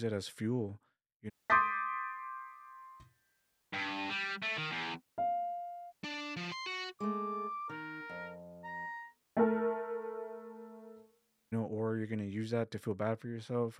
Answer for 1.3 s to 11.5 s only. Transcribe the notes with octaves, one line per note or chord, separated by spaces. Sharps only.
C6 D6 D#6 G6 A6 B6
G2
G3
A3
D#3
E2
F5
D4
F3
C6
F#4
G#3 A3 D6
D#3 A#4
F2
A#5
A3 A#4 A5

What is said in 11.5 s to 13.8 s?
know or you're going to use that to feel bad for yourself